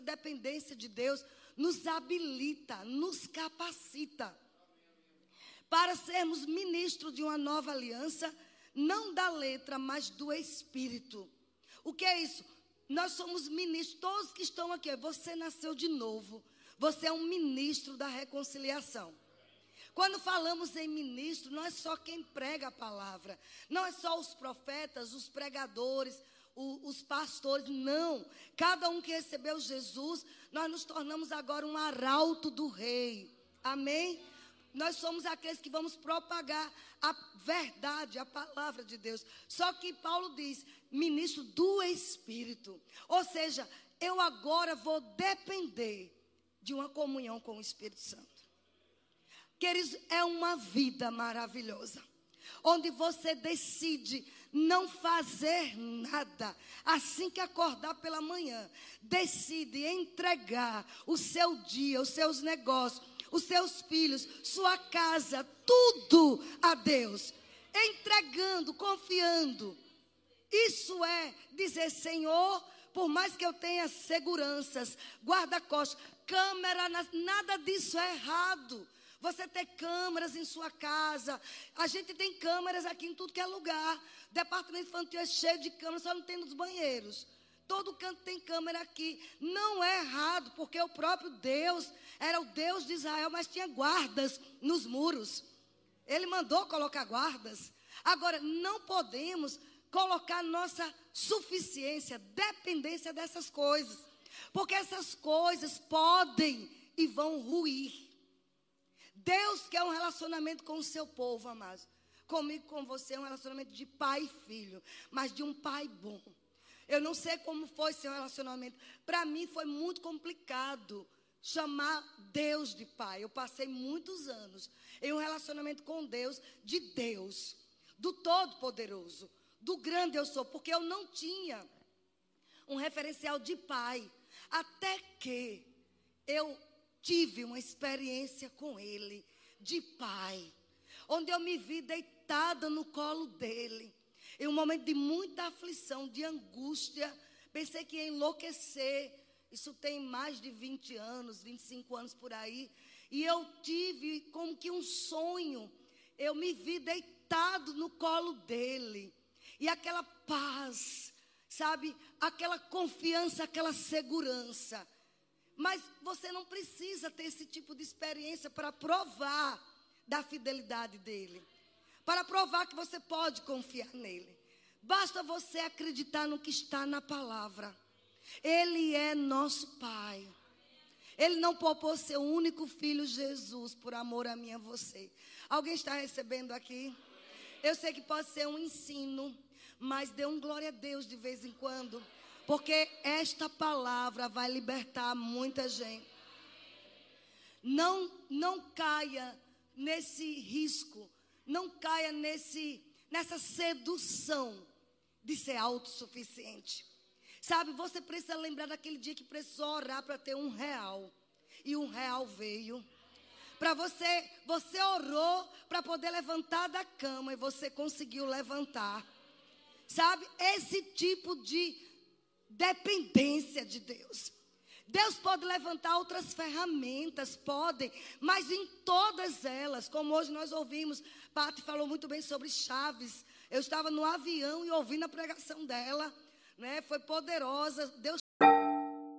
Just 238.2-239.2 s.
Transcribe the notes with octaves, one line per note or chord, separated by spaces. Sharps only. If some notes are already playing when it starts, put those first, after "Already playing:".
D4 A#4 E5 G5 A5 E6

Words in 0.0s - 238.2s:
dependência de Deus nos habilita, nos capacita para sermos ministros de uma nova aliança, não da letra, mas do Espírito. O que é isso? Nós somos ministros, todos que estão aqui, você nasceu de novo. Você é um ministro da reconciliação. Quando falamos em ministro, não é só quem prega a palavra, não é só os profetas, os pregadores, o, os pastores, não. Cada um que recebeu Jesus, nós nos tornamos agora um arauto do rei. Amém? Nós somos aqueles que vamos propagar a verdade, a palavra de Deus. Só que Paulo diz, ministro do Espírito. Ou seja, eu agora vou depender de uma comunhão com o Espírito Santo. Queridos, é uma vida maravilhosa. Onde você decide não fazer nada. Assim que acordar pela manhã, decide entregar o seu dia, os seus negócios, os seus filhos, sua casa, tudo a Deus. Entregando, confiando. Isso é dizer, Senhor, por mais que eu tenha seguranças, guarda-costas, câmera, nada disso é errado. Você ter câmeras em sua casa. A gente tem câmeras aqui em tudo que é lugar. Departamento infantil é cheio de câmeras, só não tem nos banheiros. Todo canto tem câmera aqui. Não é errado, porque o próprio Deus era o Deus de Israel, mas tinha guardas nos muros. Ele mandou colocar guardas. Agora, não podemos colocar nossa suficiência, dependência dessas coisas. Porque essas coisas podem e vão ruir. Deus quer um relacionamento com o seu povo, amados. Comigo, com você, é um relacionamento de pai e filho, mas de um pai bom. Eu não sei como foi seu relacionamento. Para mim foi muito complicado chamar Deus de pai. Eu passei muitos anos em um relacionamento com Deus, de Deus, do Todo-Poderoso, do grande eu sou, porque eu não tinha um referencial de pai, até que eu tive uma experiência com ele, de pai, onde eu me vi deitada no colo dele, em um momento de muita aflição, de angústia, pensei que ia enlouquecer. Isso tem mais de 20 anos, 25 anos por aí. E eu tive como que um sonho. Eu me vi deitado no colo dele. E aquela paz, sabe? Aquela confiança, aquela segurança. Mas você não precisa ter esse tipo de experiência para provar da fidelidade dele. Para provar que você pode confiar nele. Basta você acreditar no que está na palavra. Ele é nosso Pai. Ele não poupou seu único filho Jesus por amor a mim e a você. Alguém está recebendo aqui? Eu sei que pode ser um ensino, mas dê um glória a Deus de vez em quando. Porque esta palavra vai libertar muita gente. Não, não caia nesse risco, não caia nesse, nessa sedução de ser autossuficiente. Sabe, você precisa lembrar daquele dia que precisou orar para ter um real. E um real veio. Para você, você orou para poder levantar da cama e você conseguiu levantar. Sabe, esse tipo de dependência de Deus. Deus pode levantar outras ferramentas, podem, mas em todas elas, como hoje nós ouvimos, Pati falou muito bem sobre chaves. Eu estava no avião e ouvindo a pregação dela, né? Foi poderosa. Deus